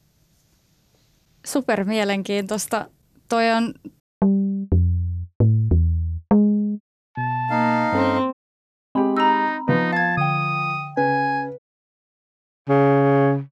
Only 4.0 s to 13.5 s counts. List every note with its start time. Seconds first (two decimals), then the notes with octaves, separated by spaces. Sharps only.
4.22 G3
4.72 F2
5.40 A2
5.71 E2
6.31 G#3
7.17 B2 A5
7.50 A#3 D#4 F5
7.92 G2 C4 C#4 A4
8.95 G#3 C4 G4 B5
9.17 D#4 A#5 E6
9.68 F3 B3 D#4 F4 B4
9.93 F5 A5 G#6
10.17 D3 G5 D#6
10.97 C#3 B4 G#5
12.69 C#3